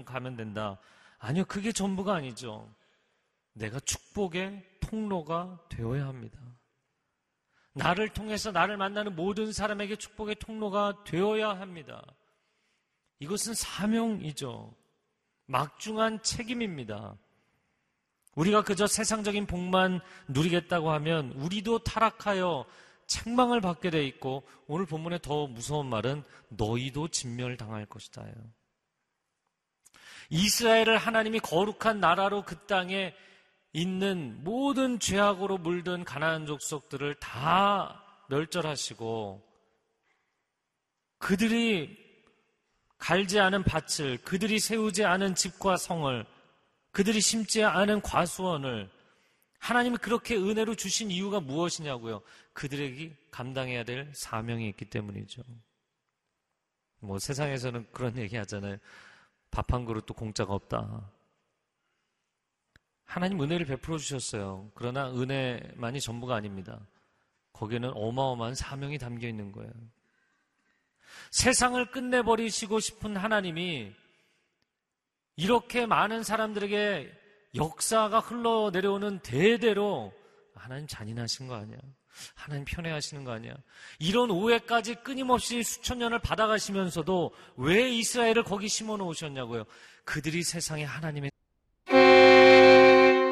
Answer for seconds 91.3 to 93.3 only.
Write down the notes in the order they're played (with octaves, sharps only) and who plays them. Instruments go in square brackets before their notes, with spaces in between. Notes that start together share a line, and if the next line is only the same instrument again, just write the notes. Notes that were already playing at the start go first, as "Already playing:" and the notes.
[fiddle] C4 F#4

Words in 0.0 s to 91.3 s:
가면 된다. 아니요, 그게 전부가 아니죠. 내가 축복의 통로가 되어야 합니다. 나를 통해서 나를 만나는 모든 사람에게 축복의 통로가 되어야 합니다. 이것은 사명이죠. 막중한 책임입니다. 우리가 그저 세상적인 복만 누리겠다고 하면 우리도 타락하여 책망을 받게 돼 있고 오늘 본문에 더 무서운 말은 너희도 진멸당할 것이다요. 이스라엘을 하나님이 거룩한 나라로 그 땅에 있는 모든 죄악으로 물든 가나안 족속들을 다 멸절하시고 그들이 갈지 않은 밭을 그들이 세우지 않은 집과 성을 그들이 심지 않은 과수원을 하나님이 그렇게 은혜로 주신 이유가 무엇이냐고요? 그들에게 감당해야 될 사명이 있기 때문이죠. 뭐 세상에서는 그런 얘기 하잖아요. 밥한 그릇도 공짜가 없다. 하나님 은혜를 베풀어 주셨어요. 그러나 은혜만이 전부가 아닙니다. 거기에는 어마어마한 사명이 담겨 있는 거예요. 세상을 끝내버리시고 싶은 하나님이 이렇게 많은 사람들에게 역사가 흘러내려오는 대대로 하나님 잔인하신 거 아니야? 하나님 편애하시는 거 아니야? 이런 오해까지 끊임없이 수천 년을 받아가시면서도 왜 이스라엘을 거기 심어 놓으셨냐고요? 그들이 세상에 하나님이